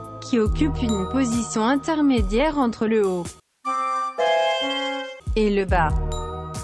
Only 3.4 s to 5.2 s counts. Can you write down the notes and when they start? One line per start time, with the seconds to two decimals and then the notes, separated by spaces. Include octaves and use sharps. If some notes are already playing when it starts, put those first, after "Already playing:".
3.65 C4 D6
4.18 B4 C5 E5 F5 G#5
4.61 C#4 G7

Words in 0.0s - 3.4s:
qui occupe une position intermédiaire entre le haut